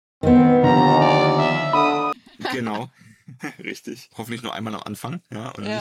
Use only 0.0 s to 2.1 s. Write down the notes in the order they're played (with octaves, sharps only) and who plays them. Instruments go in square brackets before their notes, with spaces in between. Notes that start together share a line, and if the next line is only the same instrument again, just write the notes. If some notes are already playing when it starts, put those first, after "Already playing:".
[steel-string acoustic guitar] D#3 B3 [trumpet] C4
[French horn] D#2 [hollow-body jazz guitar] D3 F3 [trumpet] A#5
[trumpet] D5
E5
[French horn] D3 [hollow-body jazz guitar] B5 [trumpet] D#6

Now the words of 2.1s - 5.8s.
Genau. Richtig. Hoffentlich nur einmal am Anfang, ja, und ja.